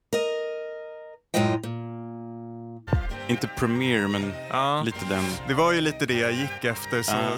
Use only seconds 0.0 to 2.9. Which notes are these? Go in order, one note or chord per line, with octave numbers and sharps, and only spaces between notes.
A#4 D#5
F#2 A2 G#3 F4 D#5 G5
A#2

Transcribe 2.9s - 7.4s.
inte Premiere, men Ja. lite den. Det var ju lite det jag gick efter. Så, Ja.